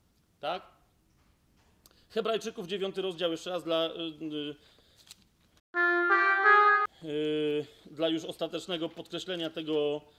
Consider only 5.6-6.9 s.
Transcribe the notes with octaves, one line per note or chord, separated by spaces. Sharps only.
F4
G4
G#4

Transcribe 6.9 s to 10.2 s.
dla już ostatecznego podkreślenia tego